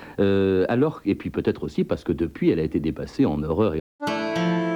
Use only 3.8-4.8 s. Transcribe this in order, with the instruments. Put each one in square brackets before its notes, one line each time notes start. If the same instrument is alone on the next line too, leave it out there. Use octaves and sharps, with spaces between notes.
[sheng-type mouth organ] D4
[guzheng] A3 [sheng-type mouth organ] E4
[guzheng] F3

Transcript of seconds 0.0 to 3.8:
alors, et puis peut-être aussi parce que depuis elle a été dépassée en horreur et